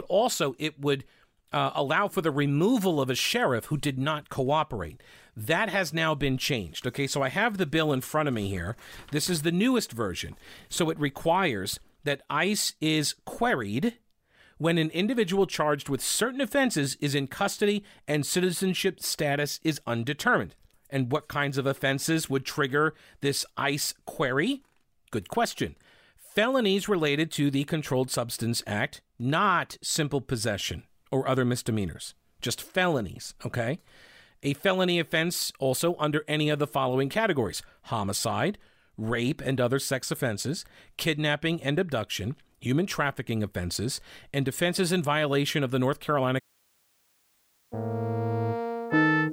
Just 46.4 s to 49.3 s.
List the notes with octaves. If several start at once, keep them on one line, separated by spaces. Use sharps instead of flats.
A2 A#3
D#3 D#4 A4 B4